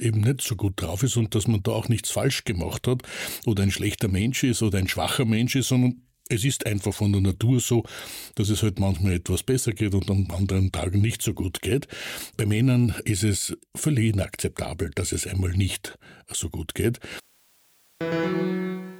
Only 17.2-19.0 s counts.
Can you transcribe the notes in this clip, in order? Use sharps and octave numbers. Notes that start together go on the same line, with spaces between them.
E3
E3
F#3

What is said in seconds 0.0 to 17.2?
eben nicht so gut drauf ist und dass man da auch nichts falsch gemacht hat oder ein schlechter Mensch ist oder ein schwacher Mensch ist, sondern es ist einfach von der Natur so, dass es halt manchmal etwas besser geht und an anderen Tagen nicht so gut geht. Bei Männern ist es völlig inakzeptabel, dass es einmal nicht so gut geht.